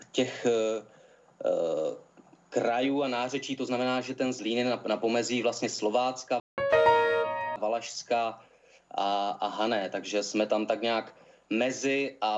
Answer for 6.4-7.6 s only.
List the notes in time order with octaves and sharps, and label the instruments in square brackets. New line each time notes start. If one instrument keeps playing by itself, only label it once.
[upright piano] C#5
[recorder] A#4 [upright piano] D#5
[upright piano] A#5